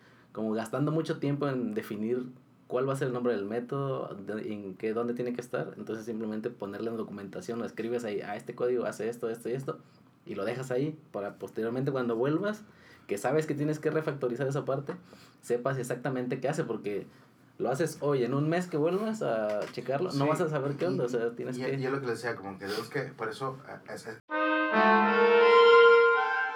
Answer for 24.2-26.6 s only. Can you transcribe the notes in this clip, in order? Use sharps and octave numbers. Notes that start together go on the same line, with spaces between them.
D#4 C5
G#3 A3 F4 F#4
A4 A#4
C6 F6
A4 G5